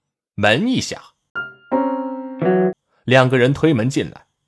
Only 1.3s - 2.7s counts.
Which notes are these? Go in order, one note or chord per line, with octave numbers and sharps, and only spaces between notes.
F6
C4 C#4 A#5
E3 F#3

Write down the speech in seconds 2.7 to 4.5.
两个人推门进来，